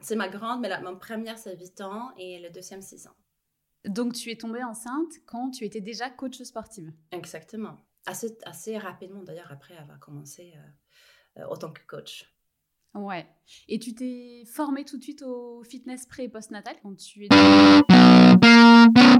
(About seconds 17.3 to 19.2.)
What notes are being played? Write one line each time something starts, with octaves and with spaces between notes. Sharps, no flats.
D4 B4
F#3 B3
A#3
B3 C#4